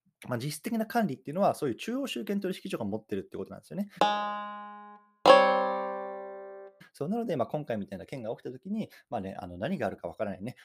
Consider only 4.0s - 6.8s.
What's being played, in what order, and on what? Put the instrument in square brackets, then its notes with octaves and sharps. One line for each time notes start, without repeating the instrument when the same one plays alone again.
[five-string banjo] G#3
G3 C4 C#5